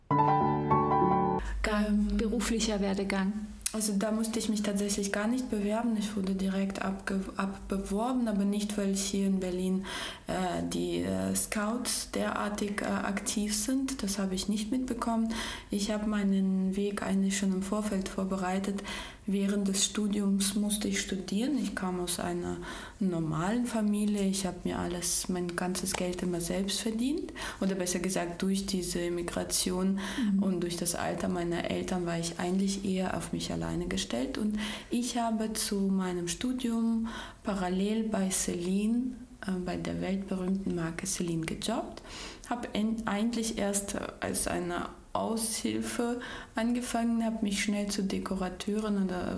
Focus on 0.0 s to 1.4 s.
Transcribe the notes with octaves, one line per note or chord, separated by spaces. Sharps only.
D3 B5
A5
G5 B5
D2
D2 A5 C#6
G5 B5
F#3
G5 B5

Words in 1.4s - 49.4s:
ähm, beruflicher Werdegang? Also da musste ich mich tatsächlich gar nicht bewerben. Ich wurde direkt abbeworben, aber nicht, weil hier in Berlin äh, die äh, Scouts derartig äh, aktiv sind. Das habe ich nicht mitbekommen. Ich habe meinen Weg eigentlich schon im Vorfeld vorbereitet. Während des Studiums musste ich studieren. Ich kam aus einer normalen Familie. Ich habe mir alles, mein ganzes Geld immer selbst verdient. Oder besser gesagt, durch diese Migration mhm. und durch das Alter meiner Eltern war ich eigentlich eher auf mich alleine gestellt. Und ich habe zu meinem Studium parallel bei Celine äh, bei der weltberühmten Marke Celine gejobbt. Habe eigentlich erst als eine Aushilfe angefangen, habe mich schnell zu Dekorateurin oder